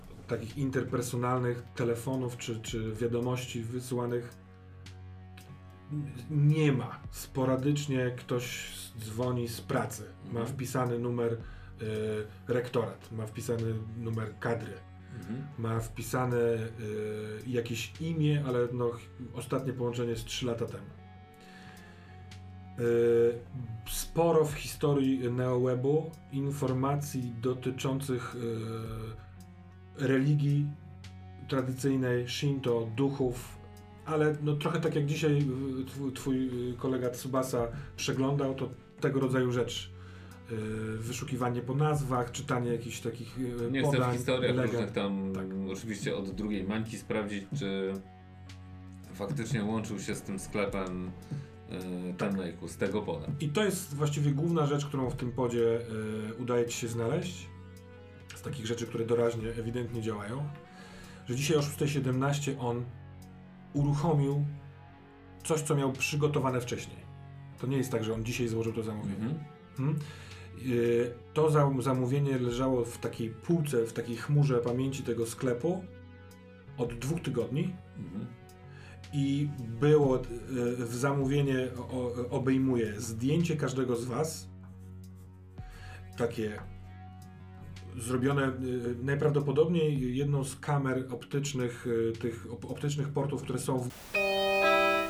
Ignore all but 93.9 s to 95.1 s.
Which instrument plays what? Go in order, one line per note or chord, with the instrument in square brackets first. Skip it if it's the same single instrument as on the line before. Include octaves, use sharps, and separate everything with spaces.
[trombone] G3 [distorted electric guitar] D#5
[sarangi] E4